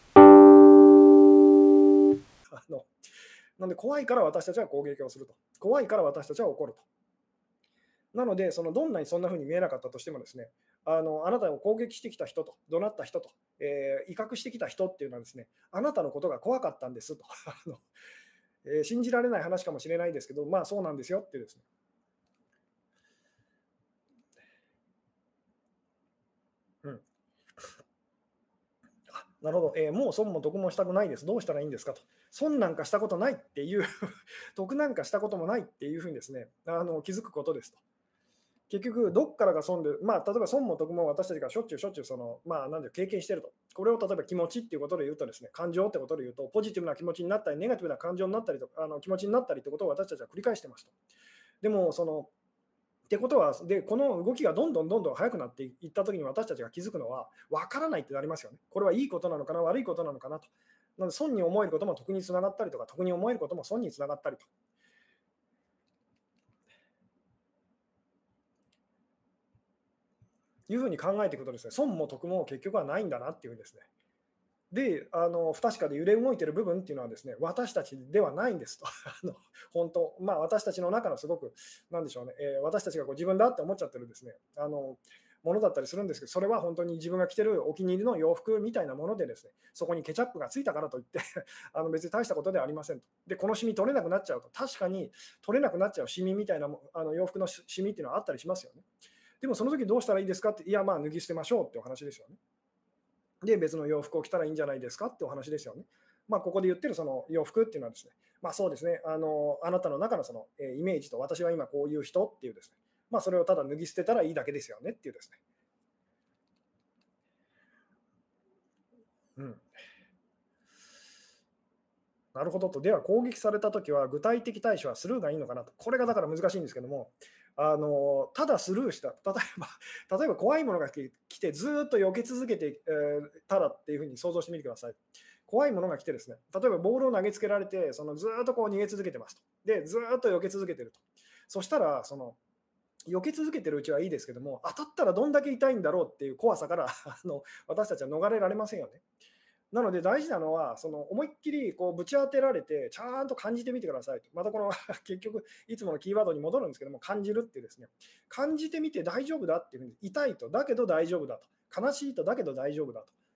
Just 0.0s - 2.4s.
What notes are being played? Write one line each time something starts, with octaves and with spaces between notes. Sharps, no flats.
D4 G4